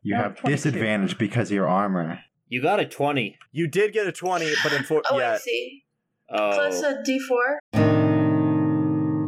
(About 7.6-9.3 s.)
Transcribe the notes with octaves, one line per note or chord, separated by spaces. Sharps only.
A2 C3 D#3 D4